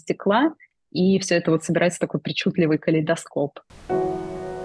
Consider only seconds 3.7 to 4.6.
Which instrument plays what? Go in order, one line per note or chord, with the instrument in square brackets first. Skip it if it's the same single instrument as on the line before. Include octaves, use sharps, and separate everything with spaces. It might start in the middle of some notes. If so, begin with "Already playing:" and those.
[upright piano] G1 F#2 E3 F#4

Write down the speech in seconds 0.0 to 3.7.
стекла, и все это вот собирается такой причудливый калейдоскоп.